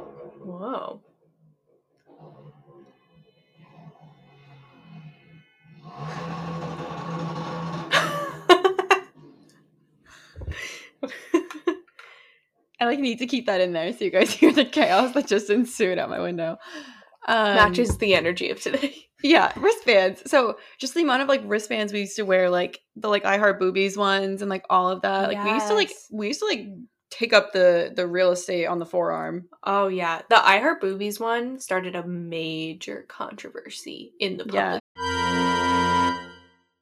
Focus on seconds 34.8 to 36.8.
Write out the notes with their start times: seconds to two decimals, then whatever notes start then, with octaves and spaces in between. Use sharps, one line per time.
34.98 F2 A#4 B5 G6